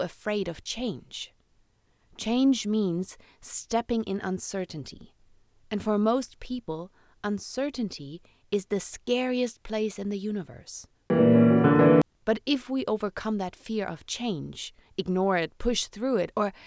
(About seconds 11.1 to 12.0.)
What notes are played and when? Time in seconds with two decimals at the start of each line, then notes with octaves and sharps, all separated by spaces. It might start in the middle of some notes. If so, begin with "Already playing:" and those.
Already playing: E3 G3 A#3
11.18 A#2
11.34 C#4
11.50 F#4
11.64 D3 A#3
11.79 E3 D4